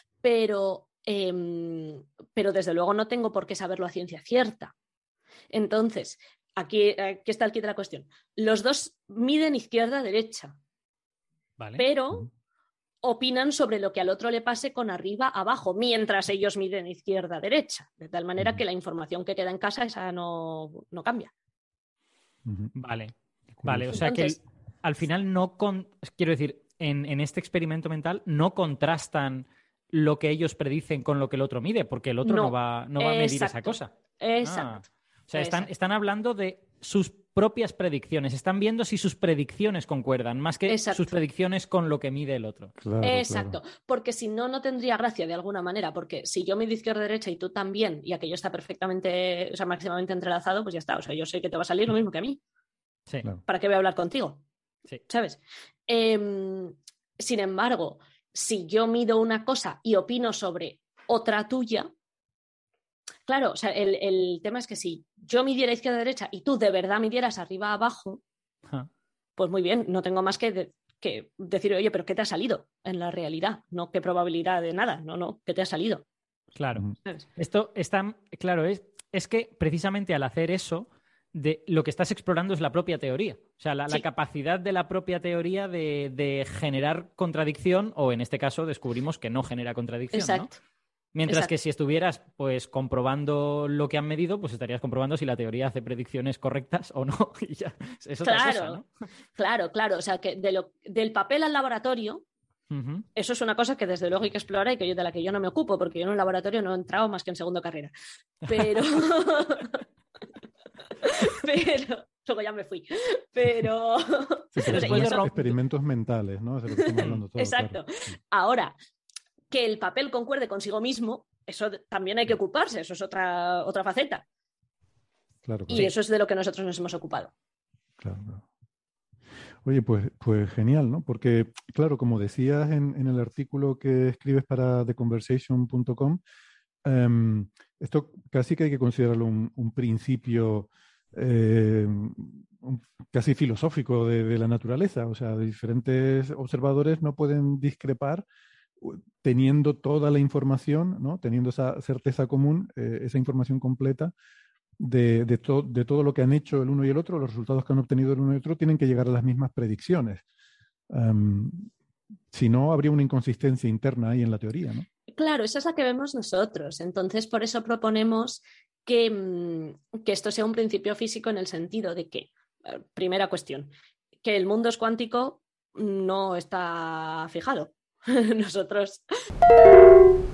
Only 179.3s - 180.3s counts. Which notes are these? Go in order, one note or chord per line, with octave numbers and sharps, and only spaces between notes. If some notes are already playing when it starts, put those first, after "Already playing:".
F5
A#4
E5
G4
F#4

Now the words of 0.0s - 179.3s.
Pero, em, pero desde luego no tengo por qué saberlo a ciencia cierta. Entonces, aquí, aquí está el kit de la cuestión. Los dos miden izquierda-derecha. Vale. Pero opinan sobre lo que al otro le pase con arriba abajo, mientras ellos miden izquierda-derecha, de tal manera que la información que queda en casa esa no, cambia. Vale, vale, o sea que al final no con, quiero decir, en, este experimento mental no contrastan lo que ellos predicen con lo que el otro mide, porque el otro no, va, no va a medir esa cosa. Exacto. Ah. o sea, están, están hablando de sus propias predicciones. Están viendo si sus predicciones concuerdan, más que sus predicciones con lo que mide el otro. Exacto, porque si no, no tendría gracia de alguna manera, porque si yo mido izquierda-derecha y tú también, y aquello está perfectamente, o sea, máximamente entrelazado, pues ya está. O sea, yo sé que te va a salir lo mismo que a mí. Sí. ¿Para qué voy a hablar contigo? Sí. ¿Sabes? Em, sin embargo, si yo mido una cosa y opino sobre otra tuya, claro, o sea, el, tema es que si yo midiera izquierda-derecha y tú de verdad midieras arriba-abajo, pues muy bien, no tengo más que, que, decir, oye, pero ¿qué te ha salido en la realidad? No qué probabilidad de nada, no, no, ¿qué te ha salido? Claro. Esto está, claro, es, es que precisamente al hacer eso, de lo que estás explorando es la propia teoría. O sea, la, capacidad de la propia teoría de, generar contradicción, o en este caso descubrimos que no genera contradicción. Exacto. Mientras que si estuvieras pues comprobando lo que han medido, pues estarías comprobando si la teoría hace predicciones correctas o no. Y ya, es otra claro, cosa, ¿no? claro, claro. O sea, que de lo, del papel al laboratorio, eso es una cosa que desde luego hay que explorar y que yo, de la que yo no me ocupo, porque yo en un laboratorio no he entrado más que en segunda carrera. Pero. pero luego ya me fui. Pero. experimentos mentales, ¿no? Exacto. Ahora, que el papel concuerde consigo mismo, eso también hay que ocuparse, eso es otra, otra faceta. Claro, Y eso es de lo que nosotros nos hemos ocupado. Claro, Oye, pues, pues genial, ¿no? Porque, claro, como decías en, el artículo que escribes para theconversation.com, em, esto casi que hay que considerarlo un, principio eh, casi filosófico de, la naturaleza. O sea, diferentes observadores no pueden discrepar teniendo toda la información, ¿no? teniendo esa certeza común, eh, esa información completa de, todo lo que han hecho el uno y el otro, los resultados que han obtenido el uno y el otro, tienen que llegar a las mismas predicciones. si no, habría una inconsistencia interna ahí en la teoría, ¿no? Claro, esa es la que vemos nosotros. Entonces, por eso proponemos que, mm, que esto sea un principio físico en el sentido de que, eh, primera cuestión, que el mundo es cuántico no está fijado. nosotros,